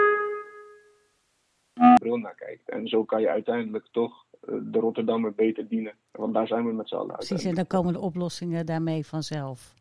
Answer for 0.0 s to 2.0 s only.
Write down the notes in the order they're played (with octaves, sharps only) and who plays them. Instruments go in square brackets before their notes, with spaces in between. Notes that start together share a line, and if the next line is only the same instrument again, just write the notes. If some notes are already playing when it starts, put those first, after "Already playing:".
Already playing: [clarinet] G#4
B3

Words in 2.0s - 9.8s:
bril naar kijkt. En zo kan je uiteindelijk toch uh, de Rotterdammer beter dienen. Want daar zijn we met z'n allen Precies, en dan komen de oplossingen daarmee vanzelf.